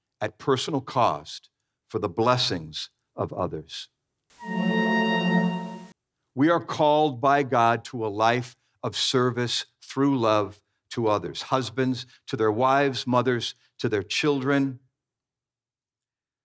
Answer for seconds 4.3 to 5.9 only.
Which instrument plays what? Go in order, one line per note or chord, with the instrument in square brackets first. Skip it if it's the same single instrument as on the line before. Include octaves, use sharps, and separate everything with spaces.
[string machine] F3 F#3 A3 [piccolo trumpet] A#5